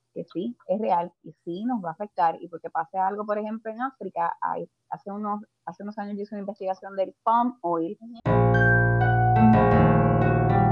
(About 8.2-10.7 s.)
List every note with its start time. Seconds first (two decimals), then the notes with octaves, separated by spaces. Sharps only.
8.25 A#1
8.54 G6
9.01 F#5
9.36 A3
9.53 A#1
9.71 D#2
10.21 F#4
10.49 G3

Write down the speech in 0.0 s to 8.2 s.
que sí, es real y sí nos va a afectar. Y porque pase algo, por ejemplo, en África, hay, hace, unos, hace unos años yo hice una investigación del palm oil,